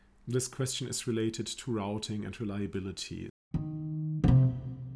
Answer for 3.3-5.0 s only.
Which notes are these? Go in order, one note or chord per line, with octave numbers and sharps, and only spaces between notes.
D#3
D3
C3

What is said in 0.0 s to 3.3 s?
this question is related to routing and reliability.